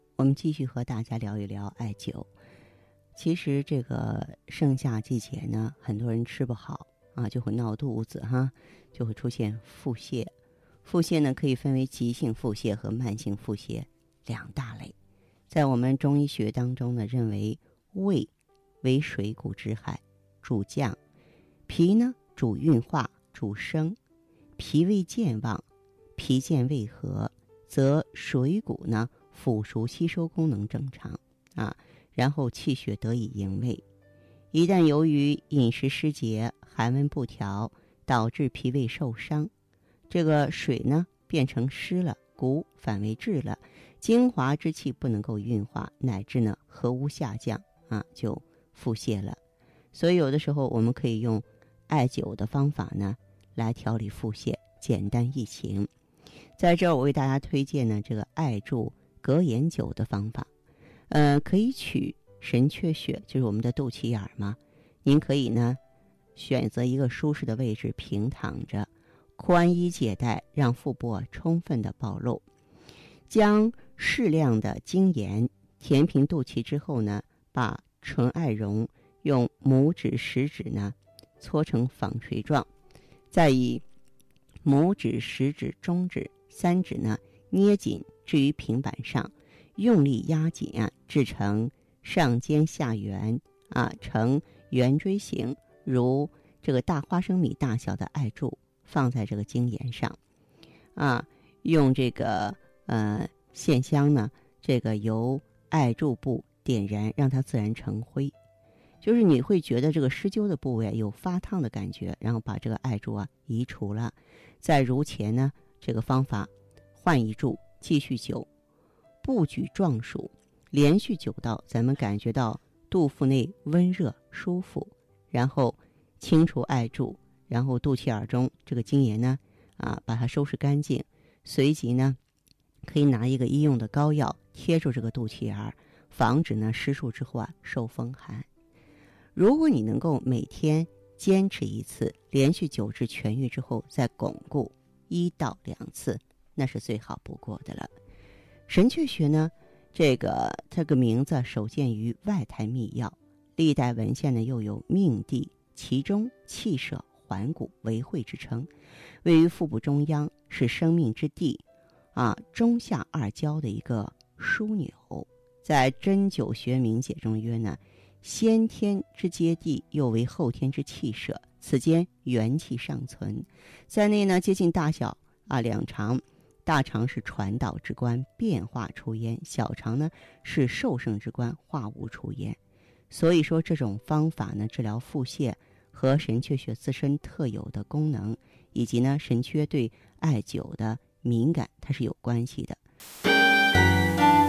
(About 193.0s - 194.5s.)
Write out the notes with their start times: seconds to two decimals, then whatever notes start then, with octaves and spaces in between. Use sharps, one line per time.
193.24 G#3 C#4 A#4 D5 G5
193.75 F#2 E3 F#5 A#5 B6
194.18 D4 F5 A5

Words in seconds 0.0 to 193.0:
我们继续和大家聊一聊艾灸。其实这个盛夏季节呢，很多人吃不好啊，就会闹肚子哈，就会出现腹泻。腹泻呢，可以分为急性腹泻和慢性腹泻两大类。在我们中医学当中呢，认为胃为水谷之海，主降；脾呢主运化，主升。脾胃健旺，脾健胃和，则水谷呢腐熟吸收功能正常啊，然后气血得以营卫。一旦由于饮食失节、寒温不调，导致脾胃受伤，这个水呢变成湿了。骨反为滞了，精华之气不能够运化，乃至呢和污下降啊，就腹泻了。所以有的时候我们可以用艾灸的方法呢来调理腹泻，简单易行。在这儿我为大家推荐呢这个艾柱隔眼灸的方法，呃，可以取神阙穴，就是我们的肚脐眼儿嘛。您可以呢选择一个舒适的位置平躺着。宽衣解带，让腹部充分的暴露。将适量的精盐填平肚脐之后呢，把纯艾绒用拇指、食指呢搓成纺锤状，再以拇指、食指、中指三指呢捏紧置于平板上，用力压紧啊，制成上尖下圆啊，呈圆锥形，如这个大花生米大小的艾柱。放在这个精盐上，啊，用这个呃线香呢，这个由艾柱部点燃，让它自然成灰。就是你会觉得这个施灸的部位有发烫的感觉，然后把这个艾柱啊移除了，再如前呢这个方法换一柱继续灸，不举壮数，连续灸到咱们感觉到肚腹内温热舒服，然后清除艾柱。然后肚脐眼中这个精盐呢，啊，把它收拾干净，随即呢，可以拿一个医用的膏药贴住这个肚脐眼儿，防止呢湿数之后啊受风寒。如果你能够每天坚持一次，连续九至痊愈之后再巩固一到两次，那是最好不过的了。神阙穴呢，这个这个名字首见于外台秘药，历代文献呢又有命地，其中气舍。环骨为会之称，位于腹部中央，是生命之地，啊，中下二交的一个枢纽。在针灸学名解中曰呢，先天之接地，又为后天之气舍。此间元气尚存，在内呢接近大小啊两肠，大肠是传导之官，变化出焉；小肠呢是受盛之官，化物出焉。所以说这种方法呢治疗腹泻。和神阙穴自身特有的功能，以及呢神阙对艾灸的敏感，它是有关系的。